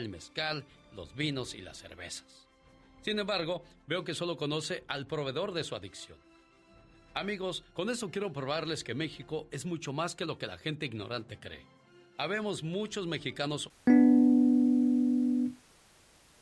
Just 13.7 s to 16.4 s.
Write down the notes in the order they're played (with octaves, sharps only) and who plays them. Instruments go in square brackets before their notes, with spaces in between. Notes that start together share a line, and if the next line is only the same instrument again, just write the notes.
[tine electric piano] B3 D4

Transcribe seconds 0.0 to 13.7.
el mezcal, los vinos y las cervezas. Sin embargo, veo que solo conoce al proveedor de su adicción. Amigos, con eso quiero probarles que México es mucho más que lo que la gente ignorante cree. Habemos muchos mexicanos